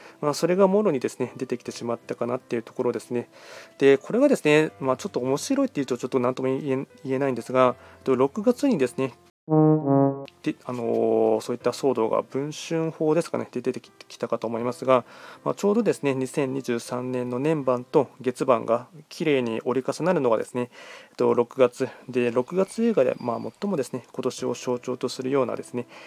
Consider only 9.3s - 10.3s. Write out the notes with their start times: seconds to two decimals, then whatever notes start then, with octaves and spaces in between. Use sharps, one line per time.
9.50 D#3
9.84 C#3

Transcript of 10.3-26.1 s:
であのそういった騒動が文春法ですかねで出てきたかと思いますが、まあ、ちょうどですね2023年の年番と月番がきれいに折り重なるのがですね、えっと、6月で6月映画で、まあ、最もですね今年を象徴とするようなですね